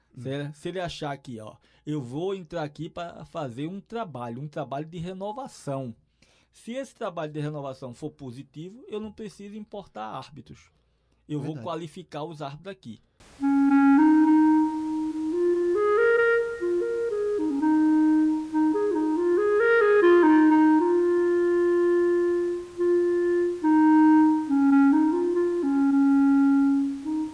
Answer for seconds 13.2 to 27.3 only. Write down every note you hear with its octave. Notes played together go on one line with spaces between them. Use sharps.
C#4
C#4
D#4
D#4
D#4
D#4
F4
F4
G#4
A#4
A#4
F4
A#4
G#4
D#4
C#4
D#4
D#4
G#4
F4
D#4
F4
G#4
A#4
G#4
F4
D#4
D#4
F4
F4
D#4
C#4
C#4
D#4
F4
F4
C#4
C#4
D#4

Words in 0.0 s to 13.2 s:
certo? se ele achar que, ó, eu vou entrar aqui para fazer um trabalho, um trabalho de renovação. Se esse trabalho de renovação for positivo, eu não preciso importar árbitros. Eu vou Verdade. qualificar os árbitros aqui,